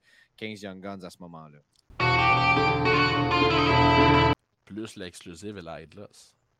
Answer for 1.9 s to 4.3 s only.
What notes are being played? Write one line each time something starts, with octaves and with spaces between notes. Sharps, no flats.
E1 F#4
G4
E1
G4
D3 G4
D3 F#4
F4
F#4
E1
F4
D3
E4
D#4
E1 E4
D3
E4